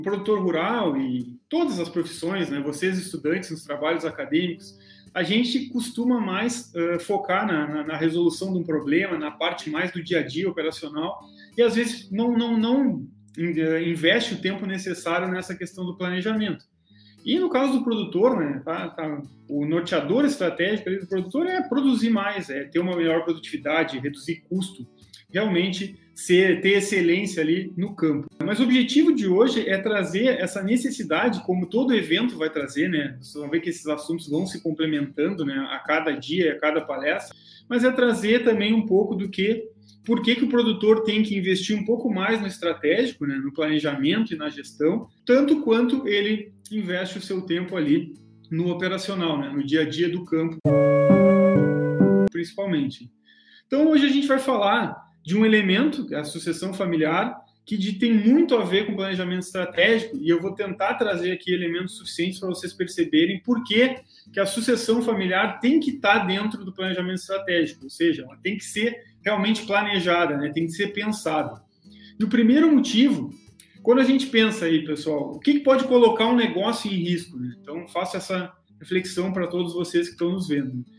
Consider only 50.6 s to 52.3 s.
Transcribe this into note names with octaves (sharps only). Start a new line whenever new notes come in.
D3 C#5 D#5
G3
D3 B4
G3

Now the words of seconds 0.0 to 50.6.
produtor rural e todas as profissões, né, vocês estudantes nos trabalhos acadêmicos, a gente costuma mais uh, focar na, na, na, resolução de um problema, na parte mais do dia a dia operacional, e às vezes não, não, não investe o tempo necessário nessa questão do planejamento. E no caso do produtor, né, tá, tá, o norteador estratégico do produtor é produzir mais, é ter uma melhor produtividade, reduzir custo, realmente ser, ter excelência ali no campo. Mas o objetivo de hoje é trazer essa necessidade, como todo evento vai trazer, né? Vocês vão ver que esses assuntos vão se complementando, né? A cada dia, a cada palestra, mas é trazer também um pouco do que por que, que o produtor tem que investir um pouco mais no estratégico, né, no planejamento e na gestão, tanto quanto ele investe o seu tempo ali no operacional, né, no dia a dia do campo,